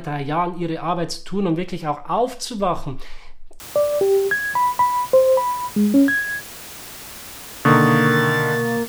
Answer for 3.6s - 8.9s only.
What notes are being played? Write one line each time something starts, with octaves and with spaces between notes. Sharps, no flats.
D5
G4
G#6
B5
B5
C5
B5
G#3
C#4
G#6
B2 D3 D#3 A#3 C#6 D#6 A6